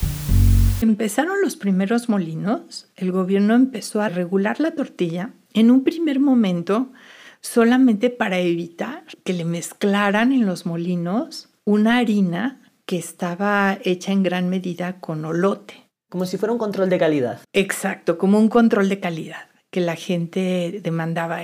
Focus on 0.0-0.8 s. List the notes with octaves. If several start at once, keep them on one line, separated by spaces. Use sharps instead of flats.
D3
F#1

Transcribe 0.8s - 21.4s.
empezaron los primeros molinos, el gobierno empezó a regular la tortilla en un primer momento solamente para evitar que le mezclaran en los molinos una harina que estaba hecha en gran medida con olote. Como si fuera un control de calidad. Exacto, como un control de calidad, que la gente demandaba